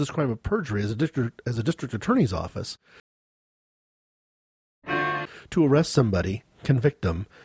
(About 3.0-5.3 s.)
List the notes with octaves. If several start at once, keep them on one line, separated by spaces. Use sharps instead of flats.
D3 A3 D4 F4 F#4 C5